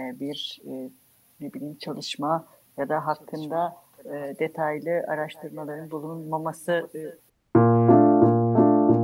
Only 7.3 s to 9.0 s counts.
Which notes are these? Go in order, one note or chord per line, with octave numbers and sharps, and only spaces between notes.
A#2
A3 D4 F4
A#2
A3 D4 F4
A#2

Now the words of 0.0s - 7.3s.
bir e, ne bileyim çalışma ya da hakkında e, detaylı araştırmaların bulunmaması e,